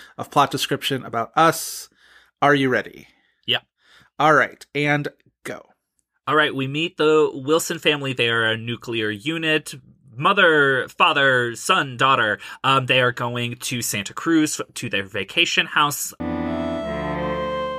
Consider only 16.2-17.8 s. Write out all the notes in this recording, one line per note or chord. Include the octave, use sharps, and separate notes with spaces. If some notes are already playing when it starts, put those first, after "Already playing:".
Already playing: F2 E3 B3 D4
E5
D2 D3 F3 A3
C5